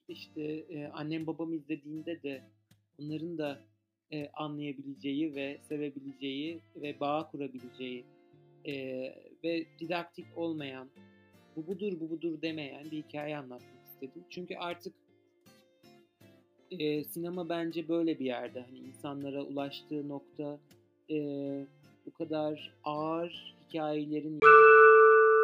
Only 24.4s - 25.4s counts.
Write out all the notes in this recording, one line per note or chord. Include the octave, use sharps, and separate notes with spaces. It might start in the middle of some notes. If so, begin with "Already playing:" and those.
A4 D6 E6 F#6 E7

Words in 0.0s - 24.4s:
işte e, annem babam izlediğinde de onların da e, anlayabileceği ve sevebileceği ve bağ kurabileceği e, ve didaktik olmayan, bu budur bu budur demeyen bir hikaye anlatmak istedim. Çünkü artık e, sinema bence böyle bir yerde. Hani insanlara ulaştığı nokta e, bu kadar ağır hikayelerin